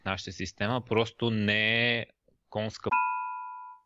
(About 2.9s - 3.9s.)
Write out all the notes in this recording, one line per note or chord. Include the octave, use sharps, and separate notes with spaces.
A5 B5 F6 D#7 E7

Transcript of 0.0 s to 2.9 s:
нашата система. Просто не е конска